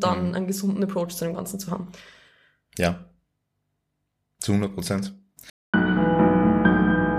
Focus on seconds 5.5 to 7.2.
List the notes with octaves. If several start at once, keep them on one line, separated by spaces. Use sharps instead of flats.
B1 F#6
E3
B1
A2
B1 G6
E3